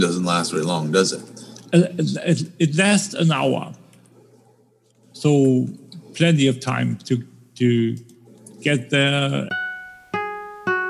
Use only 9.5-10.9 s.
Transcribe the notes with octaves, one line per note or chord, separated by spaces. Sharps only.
F#5
G#4
F#4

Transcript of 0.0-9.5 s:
doesn't last very long, does it? it, it, it lasts an hour. So plenty of time to to get there